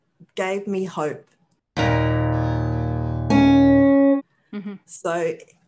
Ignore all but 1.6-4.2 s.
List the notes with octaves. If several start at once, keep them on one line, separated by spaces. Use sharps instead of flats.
D#2 A#2 A#4
C#4